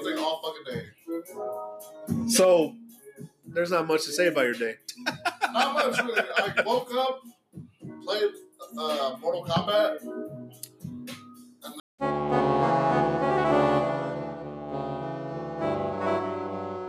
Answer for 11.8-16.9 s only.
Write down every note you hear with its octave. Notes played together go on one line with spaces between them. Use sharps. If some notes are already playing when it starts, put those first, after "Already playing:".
D2 C#4
C#3 B3
E3 A#3
D2 B3
D2 C#4
G4
F#4
E4
C#3 D4
E3
D2
D2
C#3
E3
D2
G2 E4
F#3
F#4
E4
G2
F#3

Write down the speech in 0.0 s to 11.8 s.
thing all fucking day. so there's not much to say about your day. Not much really. I woke up, played uh, Mortal Kombat, and